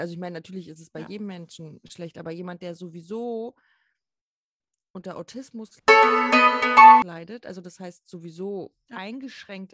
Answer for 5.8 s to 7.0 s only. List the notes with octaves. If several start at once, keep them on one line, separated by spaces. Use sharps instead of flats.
A4 C#5
B3
B3 B4 D#5
B3
A5 C#6